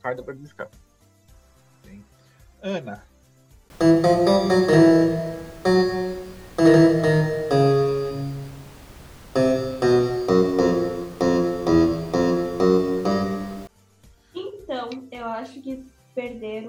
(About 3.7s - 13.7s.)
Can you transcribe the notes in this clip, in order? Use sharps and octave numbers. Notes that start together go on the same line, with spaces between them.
E3
F3
G3
F#3
D#3
E3
F#3
E3
D#3
E3
D#3
C#3
C3
B2
F#2
F2
F2
E2
F2
F#2
G2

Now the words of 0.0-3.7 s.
card para beliscar. Ana.